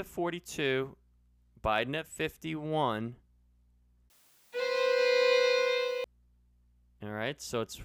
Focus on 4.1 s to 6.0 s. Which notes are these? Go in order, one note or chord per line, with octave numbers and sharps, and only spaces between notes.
B4 C5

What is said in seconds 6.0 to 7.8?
All right, so it's